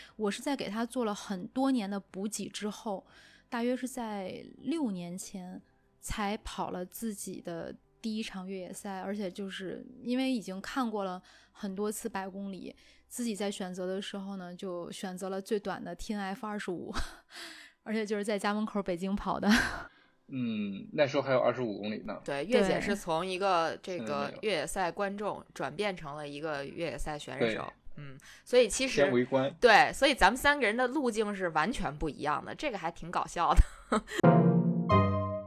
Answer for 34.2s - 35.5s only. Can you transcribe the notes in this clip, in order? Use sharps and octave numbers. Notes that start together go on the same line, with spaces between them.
C#3 E3 F3 A#3
G2 D#5 C6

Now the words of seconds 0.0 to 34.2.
我是在给他做了很多年的补给之后，大约是在六年前才跑了自己的。第一场越野赛，而且就是因为已经看过了很多次百公里，自己在选择的时候呢，就选择了最短的 T N F 二十五，而且就是在家门口北京跑的。嗯，那时候还有二十五公里呢。对，月姐是从一个这个越野赛观众转变成了一个越野赛选手。嗯，所以其实围观。对，所以咱们三个人的路径是完全不一样的，这个还挺搞笑的。